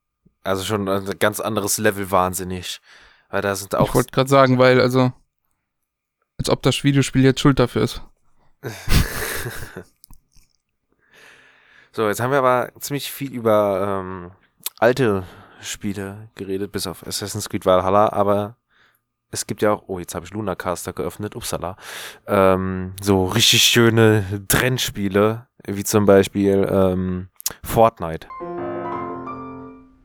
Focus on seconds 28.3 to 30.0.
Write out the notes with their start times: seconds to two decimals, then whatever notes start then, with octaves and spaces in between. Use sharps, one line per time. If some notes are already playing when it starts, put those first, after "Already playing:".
Already playing: C6
28.40 F3
28.58 A1
28.75 F3
28.85 B5
28.92 F1 C6
29.09 F1
29.27 F1 D6